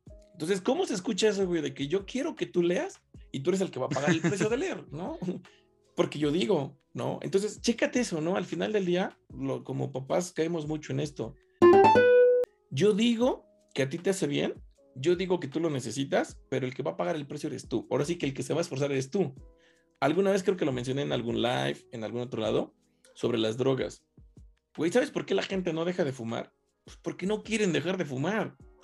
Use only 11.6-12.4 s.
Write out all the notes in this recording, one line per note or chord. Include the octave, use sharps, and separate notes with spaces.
F4
G4
A5
B4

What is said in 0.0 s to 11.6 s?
Entonces, ¿cómo se escucha eso, güey? De que yo quiero que tú leas y tú eres el que va a pagar el precio de leer, ¿no? Porque yo digo, ¿no? Entonces, chécate eso, ¿no? Al final del día, como papás caemos mucho en esto.